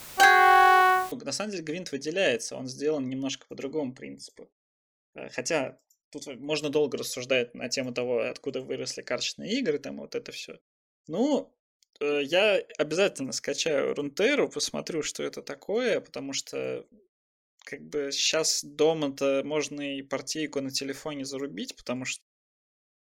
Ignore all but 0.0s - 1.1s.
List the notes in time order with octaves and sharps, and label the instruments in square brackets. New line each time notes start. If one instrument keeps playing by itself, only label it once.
[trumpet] F#4 [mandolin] G#4 G5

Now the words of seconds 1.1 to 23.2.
Ну, на самом деле, Гвинт выделяется. Он сделан немножко по другому принципу. Э, хотя тут можно долго рассуждать на тему того, откуда выросли карточные игры, там вот это все. Ну, э, я обязательно скачаю Рунетерру, посмотрю, что это такое, потому что как бы сейчас дома-то можно и партийку на телефоне зарубить, потому что...